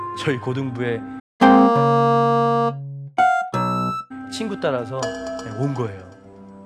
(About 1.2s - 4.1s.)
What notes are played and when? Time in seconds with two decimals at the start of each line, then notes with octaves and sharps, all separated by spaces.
1.41 G#3 A#3 C4 G5
1.75 C#3
3.18 F5 F#5
3.54 B1 E6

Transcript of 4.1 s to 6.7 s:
친구 따라서 온 거예요.